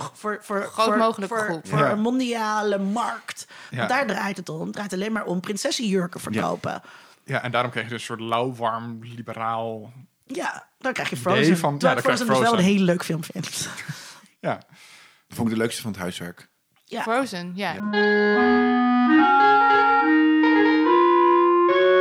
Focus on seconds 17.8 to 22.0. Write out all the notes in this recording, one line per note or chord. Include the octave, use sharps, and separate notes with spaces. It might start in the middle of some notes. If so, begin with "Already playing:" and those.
Already playing: G#3
G#4
B3
D#4
C#4 F#4
G#4
A#4
G#4
A#4
D#4
A#4
G#4
A#4
F4 B4
F#4 C#5